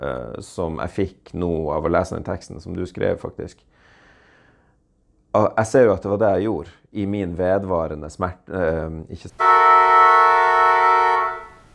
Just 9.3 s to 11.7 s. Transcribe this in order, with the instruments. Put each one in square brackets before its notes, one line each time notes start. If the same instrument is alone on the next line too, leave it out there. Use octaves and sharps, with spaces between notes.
[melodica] F#4 A4 A#4 E5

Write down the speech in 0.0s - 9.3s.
som jeg fikk nå av å lese den teksten som du skrev, faktisk. Jeg ser jo at det var det jeg gjorde i min vedvarende smerte, eh, ikke